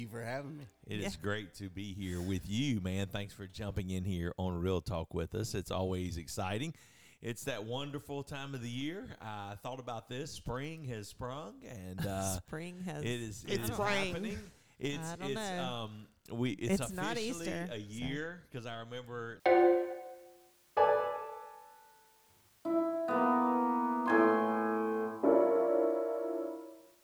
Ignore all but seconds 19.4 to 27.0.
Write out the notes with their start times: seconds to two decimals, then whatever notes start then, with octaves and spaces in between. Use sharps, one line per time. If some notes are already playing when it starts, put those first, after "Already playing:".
19.46 F4 C5 D5 F#5
20.77 A4 B4 D5 G#5 A5
22.65 E4
23.08 A#3 B3
24.06 A2 G#5 C6
25.23 D4 E4 F4 A#4 C#5 D5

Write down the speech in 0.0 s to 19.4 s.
you for having me. It is Yeah. great to be here with you, man. Thanks for jumping in here on Real Talk with us. It's always exciting. It's that wonderful time of the year. I thought about this. Spring has sprung, and uh, Spring has. it is it It's spring. happening. It's I don't it's know. um we it's, It's not officially Easter, a year because I remember